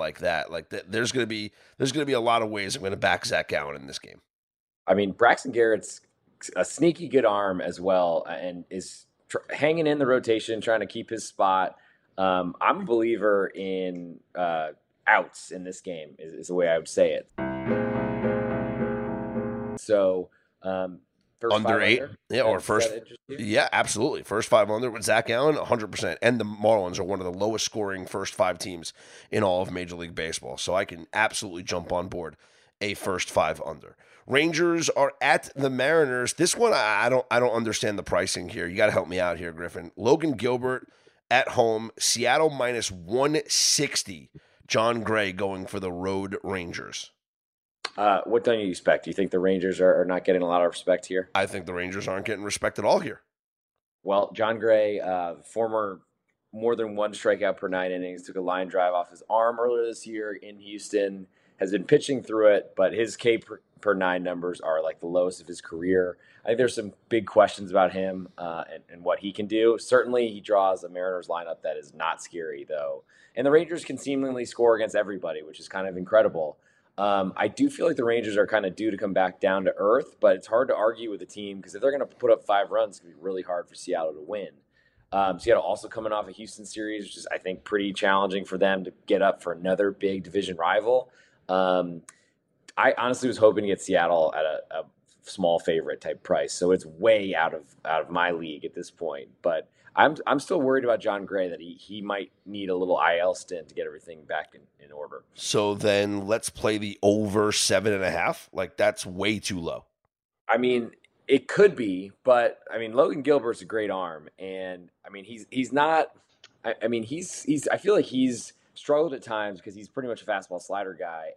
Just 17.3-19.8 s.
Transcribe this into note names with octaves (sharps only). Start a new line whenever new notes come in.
C2
A#2 G#3 C4
C2
A#2 G#3 C4
C2
A#2 G#3 C4
C2
A#2 G#3 C4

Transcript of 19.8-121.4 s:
So, um, First under eight, under? yeah, or first, yeah, absolutely, first five under with Zach Gallen, hundred percent. And the Marlins are one of the lowest scoring first five teams in all of Major League Baseball, so I can absolutely jump on board a first five under. Rangers are at the Mariners. This one, I don't, I don't understand the pricing here. You got to help me out here, Griffin. Logan Gilbert at home, Seattle minus one sixty. Jon Gray going for the road Rangers. Uh, what don't you expect? Do you think the Rangers are, are, not getting a lot of respect here? I think the Rangers aren't getting respect at all here. Well, Jon Gray, uh, former more than one strikeout per nine innings, took a line drive off his arm earlier this year in Houston, has been pitching through it, but his K per, per nine numbers are like the lowest of his career. I think there's some big questions about him uh, and, and what he can do. Certainly, he draws a Mariners lineup that is not scary, though. And the Rangers can seemingly score against everybody, which is kind of incredible. Um, I do feel like the Rangers are kind of due to come back down to earth, but it's hard to argue with the team because if they're going to put up five runs, it's going to be really hard for Seattle to win. Um, Seattle also coming off a Houston series, which is I think pretty challenging for them to get up for another big division rival. Um, I honestly was hoping to get Seattle at a, a small favorite type price, so it's way out of out of my league at this point. But I'm I'm still worried about Jon Gray that he he might need a little IL stint to get everything back in, in order. So then let's play the over seven and a half. Like that's way too low. I mean, it could be, but I mean Logan Gilbert's a great arm, and I mean he's he's not. I, I mean he's he's. I feel like he's struggled at times because he's pretty much a fastball slider guy,